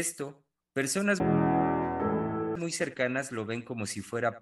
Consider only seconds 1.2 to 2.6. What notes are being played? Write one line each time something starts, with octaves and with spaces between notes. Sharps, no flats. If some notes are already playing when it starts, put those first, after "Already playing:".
Already playing: E2 B2 G#3 C#4 E4
A2 E3 A3 E4 A4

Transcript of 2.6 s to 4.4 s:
muy cercanas lo ven como si fuera